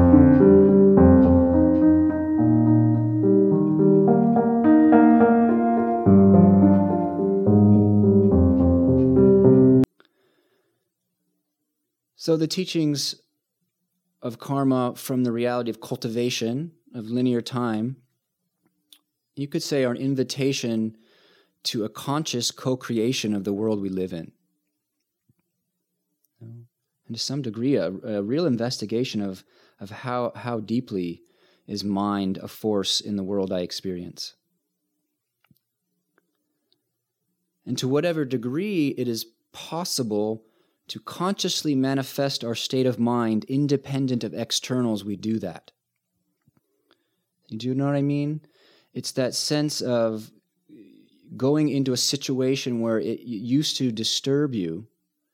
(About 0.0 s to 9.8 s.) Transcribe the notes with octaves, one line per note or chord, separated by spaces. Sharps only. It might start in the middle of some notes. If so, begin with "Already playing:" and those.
Already playing: F2
D3
G3
G3
F2
F2
D#4
D#4
D#4
A#2
D#4
D#4
G3
D#3
G3
A#3
A#3
D#4
A#3
A#3
F4
F4
G2
F3
D4
F4
G3
G#2
G#2
G3
F2
F2
C3
G3
C3